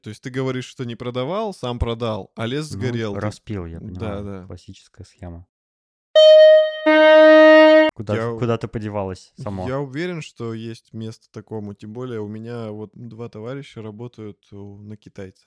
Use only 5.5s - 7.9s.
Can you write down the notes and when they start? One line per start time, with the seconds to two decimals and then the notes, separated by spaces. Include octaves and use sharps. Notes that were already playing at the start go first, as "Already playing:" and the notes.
6.16 D#5
6.87 D#4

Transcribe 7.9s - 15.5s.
Куда, Я- куда ты подевалась само? Я уверен, что есть место такому. Тем более у меня вот два товарища работают у- на китайца.